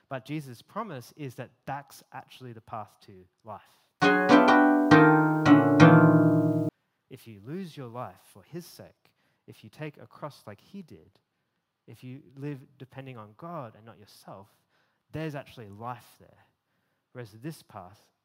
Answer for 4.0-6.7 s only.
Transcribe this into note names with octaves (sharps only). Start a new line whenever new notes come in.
F#3 F#4 G#4 C#5 G#5 C6
B3 D4 F4 G4 E5 G5
F#4 G4 B4 G5
D#3 D#4 F4 G4 A4 A#4
A#2 D3 C#4 E5 F#5
A#2 D#3 E3 D4 F4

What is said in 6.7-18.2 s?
If you lose your life for his sake, if you take a cross like he did, if you live depending on God and not yourself, there's actually life there. Whereas this path